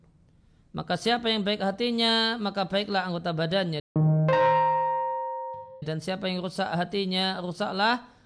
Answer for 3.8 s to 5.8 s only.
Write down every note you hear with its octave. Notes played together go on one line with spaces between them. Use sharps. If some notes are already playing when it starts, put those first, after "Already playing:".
D#3
C5 A#5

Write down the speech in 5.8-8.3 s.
Dan siapa yang rusak hatinya, rusaklah